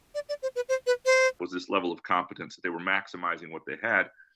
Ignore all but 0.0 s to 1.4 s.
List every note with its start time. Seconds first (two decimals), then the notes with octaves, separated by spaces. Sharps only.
0.15 D5
0.29 D5
0.42 C5
0.56 B4
0.69 C5
0.87 B4
1.06 C5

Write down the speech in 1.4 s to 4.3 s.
was this level of competence that they were maximizing what they had,